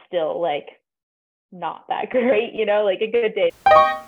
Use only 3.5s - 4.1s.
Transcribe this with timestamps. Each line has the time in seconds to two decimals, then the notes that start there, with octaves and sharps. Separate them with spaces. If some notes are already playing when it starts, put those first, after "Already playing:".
3.66 G5
3.71 D#5
3.76 C#6